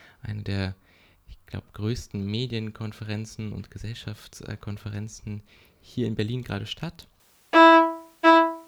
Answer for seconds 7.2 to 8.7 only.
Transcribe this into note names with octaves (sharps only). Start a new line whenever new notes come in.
E4
E4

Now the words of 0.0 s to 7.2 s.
eine der, ich glaube, größten Medienkonferenzen und Gesellschaftskonferenzen hier in Berlin gerade statt.